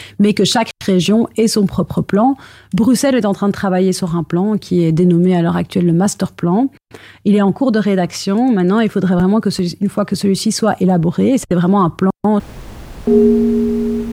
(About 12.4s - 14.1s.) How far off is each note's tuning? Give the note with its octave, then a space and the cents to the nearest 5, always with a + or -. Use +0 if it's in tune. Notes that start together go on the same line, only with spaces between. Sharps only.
A#3 +0 G#4 +0